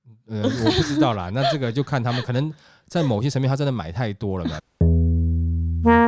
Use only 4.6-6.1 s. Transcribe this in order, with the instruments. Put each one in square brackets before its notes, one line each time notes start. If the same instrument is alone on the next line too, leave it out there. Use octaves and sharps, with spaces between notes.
[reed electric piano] E2
[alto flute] A#3